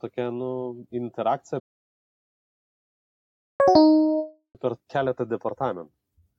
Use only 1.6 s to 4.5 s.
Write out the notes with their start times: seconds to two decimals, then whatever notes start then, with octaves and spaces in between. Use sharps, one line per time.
3.60 C#5
3.68 F#4
3.75 D#4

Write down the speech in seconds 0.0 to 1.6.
tokia, nu, interakcija